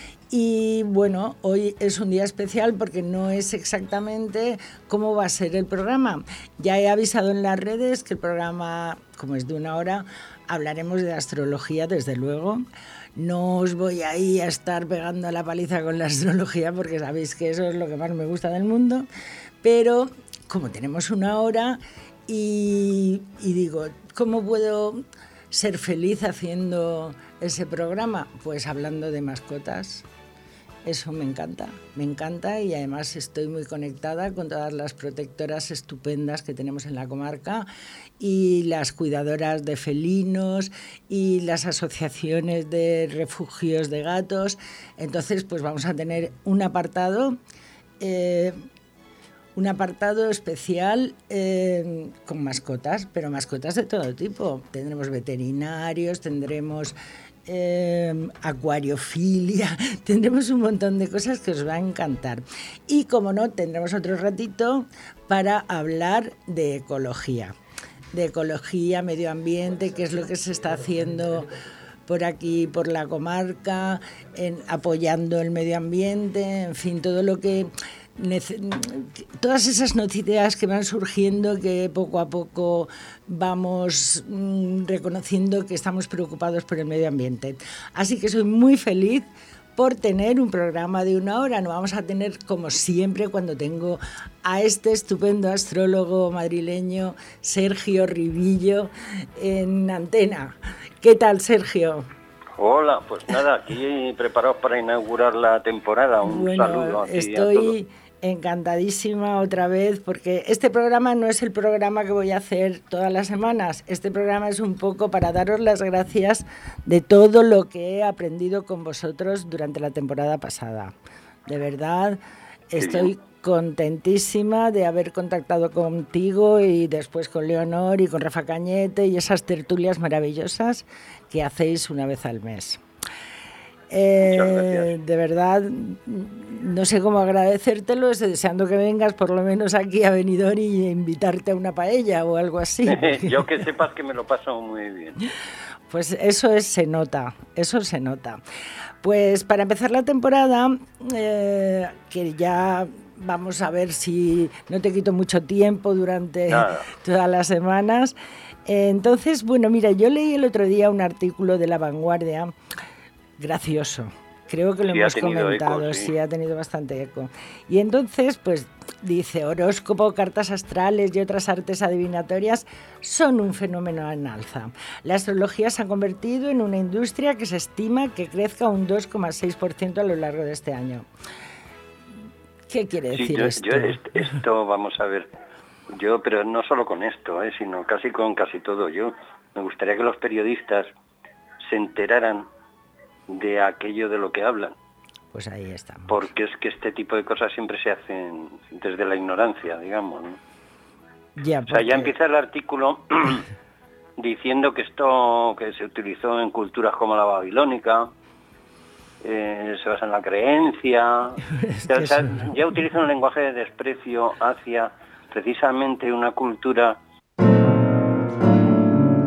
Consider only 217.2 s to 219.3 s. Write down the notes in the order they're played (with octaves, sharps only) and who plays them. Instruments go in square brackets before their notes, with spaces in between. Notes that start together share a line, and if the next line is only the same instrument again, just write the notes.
[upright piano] A#2 [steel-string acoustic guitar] F#3 A3 C4 D#4
[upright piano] B2
[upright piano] A2 [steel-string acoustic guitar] F#3 A#3 D4 F4
[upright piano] A2
C#3